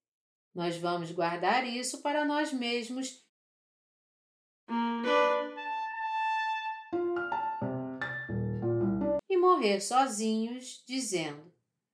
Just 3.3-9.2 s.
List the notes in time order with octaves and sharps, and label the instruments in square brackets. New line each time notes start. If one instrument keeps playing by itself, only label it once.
[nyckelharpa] A#3
D4 B4
[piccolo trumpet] A5
A5
[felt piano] F4
F6
A5
C3
A6
D#1
A#2
C2
D4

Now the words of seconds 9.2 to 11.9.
e morrer sozinhos, dizendo: